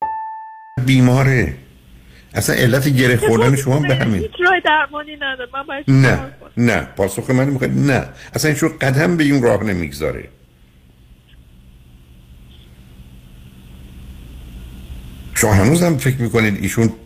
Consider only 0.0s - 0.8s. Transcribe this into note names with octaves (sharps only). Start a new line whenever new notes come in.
A5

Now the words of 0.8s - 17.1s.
بیماره. اصلا علت گره خوردن شما به همین. هیچ راه درمانی نداره. من باید نه؟ نه. پاسخ من می‌خواد نه. اصلا ایشون قدم به این راه نمی‌گذاره. شما هنوز هم فکر می‌کنید ایشون